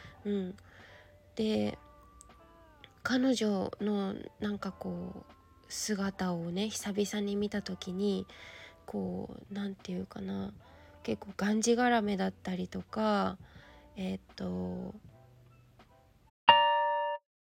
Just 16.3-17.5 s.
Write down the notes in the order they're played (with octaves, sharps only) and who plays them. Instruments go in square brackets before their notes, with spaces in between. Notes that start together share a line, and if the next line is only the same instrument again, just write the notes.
[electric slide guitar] D5 A#5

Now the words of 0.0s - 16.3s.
うん、で彼女のなんかこう姿をね久々に見た時にこう何て言うかな結構がんじがらめだったりとかえっ、と